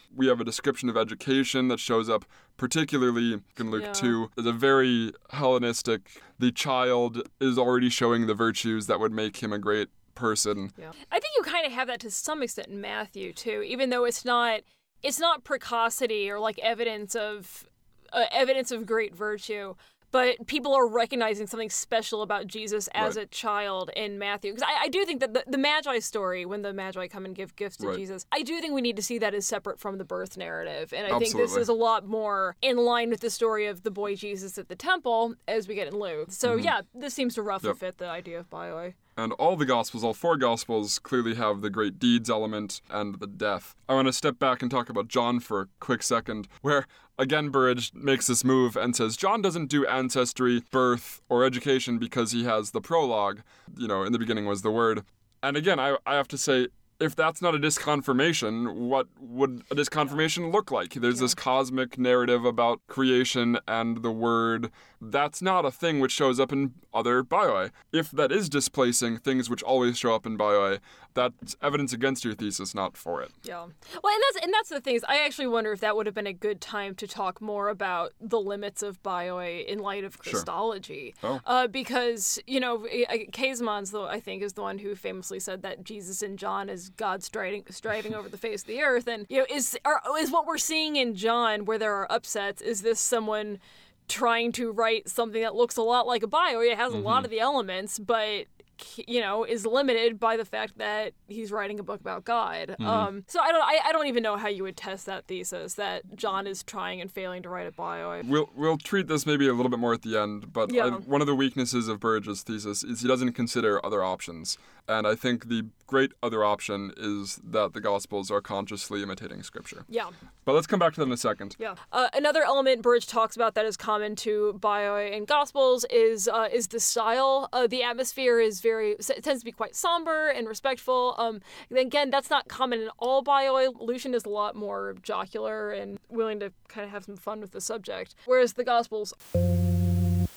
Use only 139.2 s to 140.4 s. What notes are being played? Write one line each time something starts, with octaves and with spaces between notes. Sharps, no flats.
F#2 F3